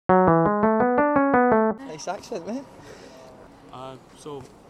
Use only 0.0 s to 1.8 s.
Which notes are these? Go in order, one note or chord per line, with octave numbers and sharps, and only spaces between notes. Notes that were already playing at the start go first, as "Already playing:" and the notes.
F#3
E3
G#3
A3
B3
D4
C#4
B3
A3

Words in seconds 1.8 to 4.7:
nice accent, mate. Uh, so,